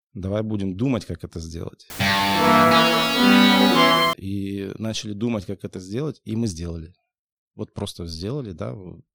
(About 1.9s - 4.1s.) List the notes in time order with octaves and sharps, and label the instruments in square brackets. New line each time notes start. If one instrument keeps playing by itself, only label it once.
[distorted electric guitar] G2
[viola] E3 A#3
[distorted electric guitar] C#4
[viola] G3 B3
E3 C6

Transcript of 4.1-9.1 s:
И начали думать, как это сделать, и мы сделали. Вот просто сделали, да,